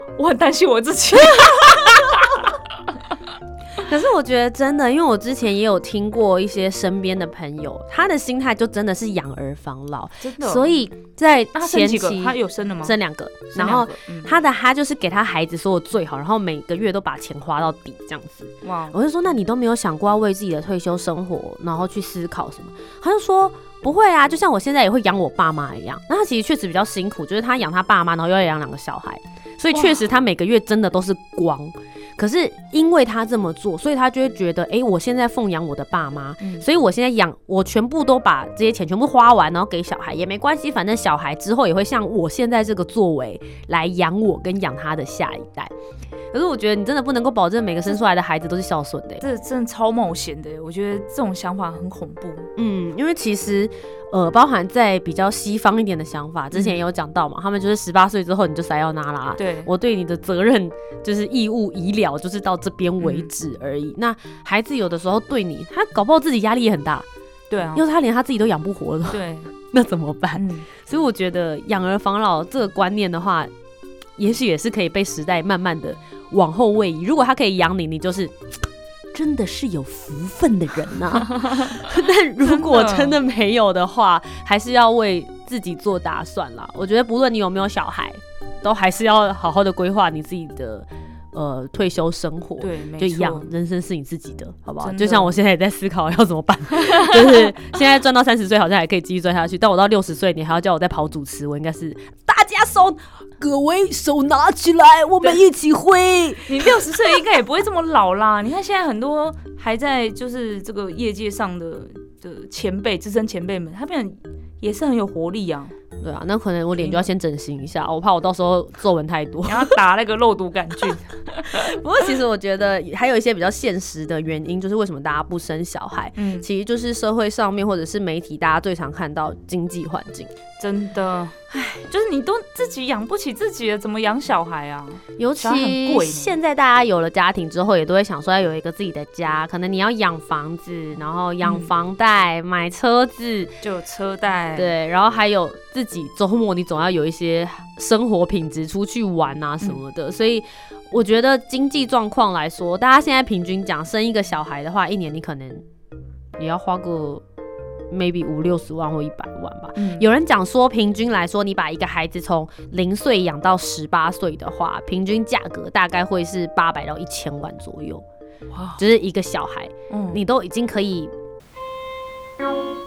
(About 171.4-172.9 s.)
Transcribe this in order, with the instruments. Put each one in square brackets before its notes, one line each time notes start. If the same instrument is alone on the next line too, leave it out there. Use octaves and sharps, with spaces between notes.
[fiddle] C5
[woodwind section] A#3 D4 F4 [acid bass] C#4 [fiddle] C#5